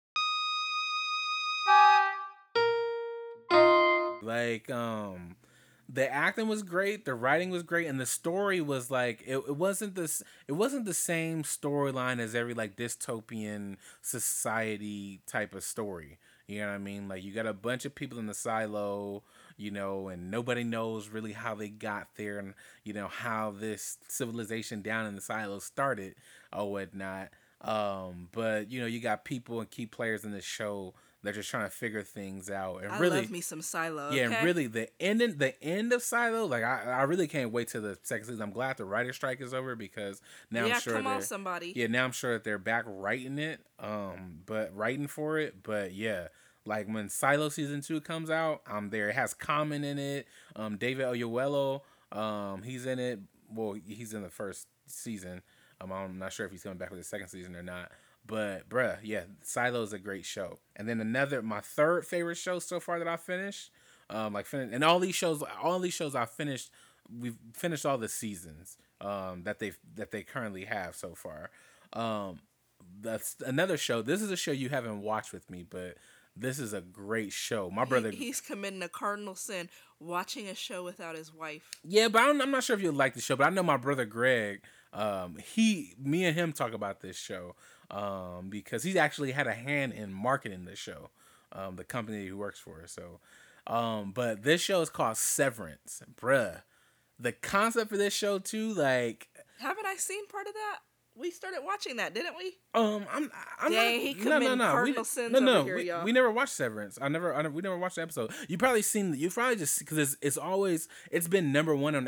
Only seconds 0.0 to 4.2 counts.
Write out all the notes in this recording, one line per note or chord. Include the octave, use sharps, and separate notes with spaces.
D#6
G4 G#5
A#4
D#4 F4 C6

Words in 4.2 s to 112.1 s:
Like, um, the acting was great, the writing was great, and the story was like it, it wasn't this it wasn't the same storyline as every like dystopian society type of story. You know what I mean? Like you got a bunch of people in the silo, you know, and nobody knows really how they got there and you know how this civilization down in the silo started or whatnot. Um, but you know, you got people and key players in the show they're just trying to figure things out. And I really, love me some Silo. Yeah, okay? and really the end, the end of Silo. Like I, I really can't wait till the second season. I'm glad the writer strike is over because now yeah, I'm sure come on somebody. Yeah, now I'm sure that they're back writing it. Um, but writing for it. But yeah. Like when Silo season two comes out, I'm there. It has Common in it. Um, David Oyelowo, um, he's in it. Well, he's in the first season. Um, I'm not sure if he's coming back for the second season or not. But bruh, yeah, Silo is a great show. And then another, my third favorite show so far that I finished, um, like fin- and all these shows, all these shows I finished, we've finished all the seasons, um, that they that they currently have so far. Um, that's another show. This is a show you haven't watched with me, but this is a great show. My brother, He, he's committing a cardinal sin watching a show without his wife. yeah, but I don't, I'm not sure if you like the show, but I know my brother Greg. Um, he, me and him talk about this show um, because he's actually had a hand in marketing this show, um, the company he works for. So, um, but this show is called Severance, bruh. The concept for this show too, like Haven't I seen part of that? We started watching that, didn't we? Um, I'm, I'm Dang, he committing cardinal we, sins no, no, over here, we, y'all. we never watched Severance. I never, I never, we never watched the episode. You probably seen, you probably just because it's, it's always, it's been number one on